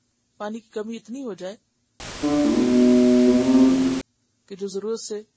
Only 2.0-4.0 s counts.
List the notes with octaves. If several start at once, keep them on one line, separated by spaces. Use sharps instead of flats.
D3
A2
B2
B2
C3
C3
F2